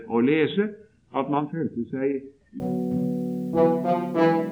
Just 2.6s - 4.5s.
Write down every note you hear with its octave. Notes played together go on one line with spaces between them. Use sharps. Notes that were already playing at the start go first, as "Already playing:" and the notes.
Already playing: D3 F#3 B3
D3 F#3 B3
D3 E3 F#3 B3
F3
E3 G#3 B3 D4 G4 A#4